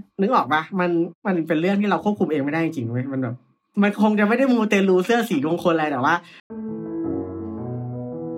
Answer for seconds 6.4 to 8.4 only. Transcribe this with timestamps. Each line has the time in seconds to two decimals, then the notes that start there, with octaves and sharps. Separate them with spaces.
6.50 A3
6.68 E3
6.86 E4
7.04 F#2
7.22 E4
7.39 A3
7.57 B2
7.75 B2
7.93 B3
8.12 E3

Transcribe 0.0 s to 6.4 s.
นึกออกปะมันมันเป็นเรื่องที่เราควบคุมเองไม่ได้จริงๆเว้ยมันแบบมันคงจะไม่ได้มูเตลูเสื้อสีดวงคนอะไรแต่ว่า